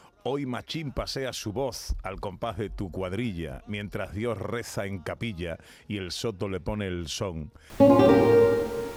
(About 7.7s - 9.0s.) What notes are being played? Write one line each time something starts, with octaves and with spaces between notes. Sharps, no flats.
C#4
F4
G4
A#4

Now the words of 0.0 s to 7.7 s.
Hoy Machín pasea su voz al compás de tu cuadrilla, mientras Dios reza en capilla y el soto le pone el son